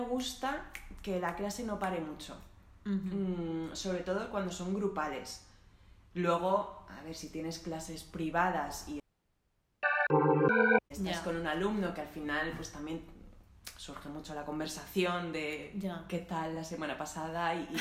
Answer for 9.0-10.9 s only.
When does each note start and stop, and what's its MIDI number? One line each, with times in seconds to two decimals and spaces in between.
9.83 10.06 74
9.83 10.06 78
9.83 10.06 79
9.83 10.06 81
10.10 10.48 50
10.10 10.48 51
10.10 10.48 67
10.10 10.48 69
10.10 10.48 70
10.10 10.48 72
10.49 10.78 57
10.49 10.78 70
10.49 10.78 71
10.49 10.78 78
10.49 10.78 79